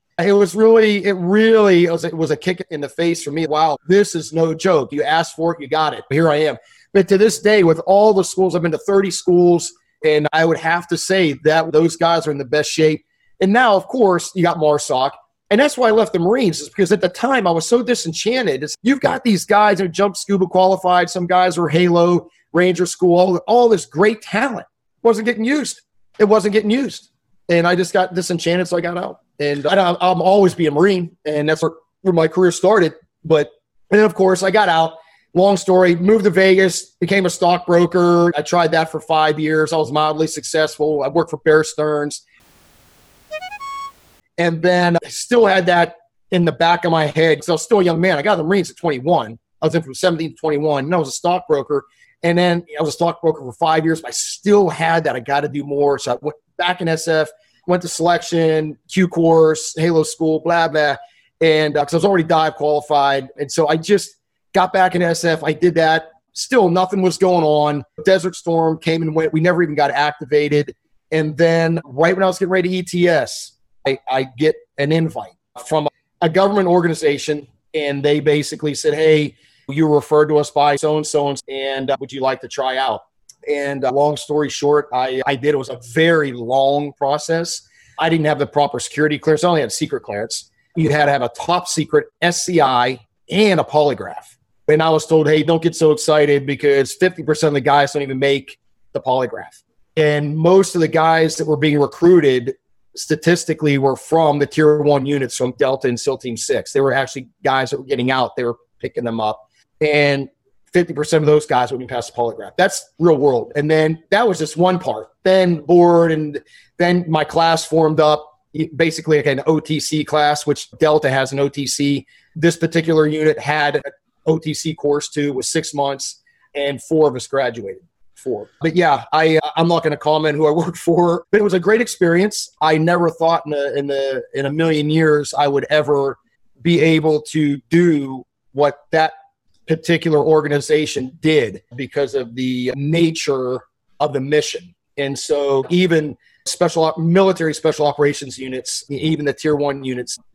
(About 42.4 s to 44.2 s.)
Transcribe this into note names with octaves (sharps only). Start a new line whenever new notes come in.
D#5
F#5
G#5
C#6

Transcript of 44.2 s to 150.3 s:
and then I still had that in the back of my head because I was still a young man. I got the Marines at 21. I was in from 17 to 21, and I was a stockbroker. And then I was a stockbroker for five years, but I still had that. I got to do more. So I went back in SF, went to selection, Q course, Halo school, blah, blah. And because uh, I was already dive qualified. And so I just got back in SF. I did that. Still, nothing was going on. Desert Storm came and went. We never even got activated. And then, right when I was getting ready to ETS, I, I get an invite from a government organization. And they basically said, Hey, you were referred to us by so and so, and uh, would you like to try out? And uh, long story short, I, I did. It was a very long process. I didn't have the proper security clearance. I only had secret clearance. You had to have a top secret SCI and a polygraph. And I was told, hey, don't get so excited because 50% of the guys don't even make the polygraph. And most of the guys that were being recruited statistically were from the tier one units from Delta and SEAL Team 6. They were actually guys that were getting out, they were picking them up. And 50% of those guys would be past the polygraph. That's real world. And then that was just one part. Then board and then my class formed up basically like an OTC class, which Delta has an OTC. This particular unit had an OTC course too, was six months, and four of us graduated. Four. But yeah, I uh, I'm not going to comment who I worked for, but it was a great experience. I never thought in a in the in a million years I would ever be able to do what that particular organization did because of the nature of the mission. And so even special military special operations units, even the tier one units